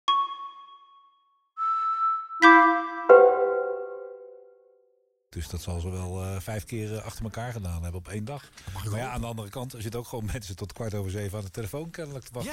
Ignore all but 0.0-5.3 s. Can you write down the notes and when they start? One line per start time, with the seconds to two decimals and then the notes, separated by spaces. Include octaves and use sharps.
0.08 C#6
1.58 E6
2.42 E4 F5 D6 G6 B6
3.09 F#4 G4 B4 C5 F#5 G5